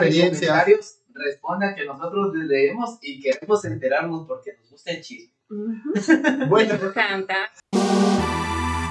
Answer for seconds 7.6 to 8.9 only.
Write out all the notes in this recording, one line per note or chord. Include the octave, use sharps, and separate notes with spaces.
G3 G#3 A#3 F#4 G4
E2 A5 B5 D6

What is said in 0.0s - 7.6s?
de comentarios respondan que nosotros les leemos y queremos enterarnos porque nos gusta el chisme. Bueno, Me encanta.